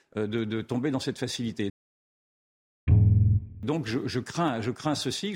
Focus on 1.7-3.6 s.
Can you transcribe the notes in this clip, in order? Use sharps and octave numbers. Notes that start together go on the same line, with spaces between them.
E1 G#2